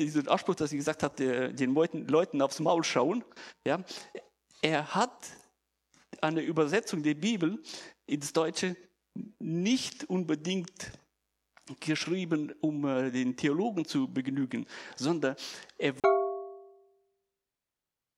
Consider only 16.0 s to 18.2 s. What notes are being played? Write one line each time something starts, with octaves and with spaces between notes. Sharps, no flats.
G4 E5 F5 C#6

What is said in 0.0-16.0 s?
diesen Ausspruch, dass er gesagt hat, den Leuten aufs Maul schauen. Ja, er hat eine Übersetzung der Bibel ins Deutsche nicht unbedingt geschrieben, um äh, den Theologen zu begnügen, sondern er